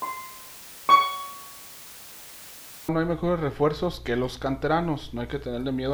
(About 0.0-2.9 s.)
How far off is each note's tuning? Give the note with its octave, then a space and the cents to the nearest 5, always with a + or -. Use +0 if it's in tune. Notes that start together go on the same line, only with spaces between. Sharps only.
C6 -10
C#6 +20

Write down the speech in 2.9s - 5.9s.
no hay mejores refuerzos que los canteranos. No hay que tenerle miedo